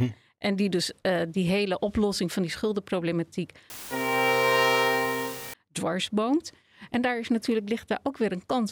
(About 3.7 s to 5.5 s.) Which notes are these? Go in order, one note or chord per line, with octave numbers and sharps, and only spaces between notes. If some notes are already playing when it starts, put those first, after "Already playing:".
C3 C4 A#4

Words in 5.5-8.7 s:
dwarsboomt. En daar is natuurlijk, ligt daar ook weer een kans.